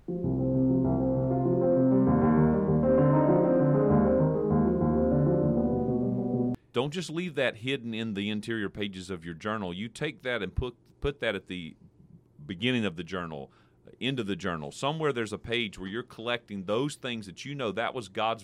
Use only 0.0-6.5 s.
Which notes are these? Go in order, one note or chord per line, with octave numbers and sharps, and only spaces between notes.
F3
C2
C4
C3
F3
C2
C4
C3
F4
F3
C4
C3
G3
D#2
D#2
D#3
G3
D#2
C4
D3
D#4
F3
C4
D3
G#3
D#2
C4
D#3
G#3
D#2
F3
D#2
C4
D3
F3
D#2
B3
B2
B2
G3
B3
B2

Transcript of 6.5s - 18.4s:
Don't just leave that hidden in the interior pages of your journal. You take that and put put that at the beginning of the journal, into the journal. Somewhere there's a page where you're collecting those things that you know that was God's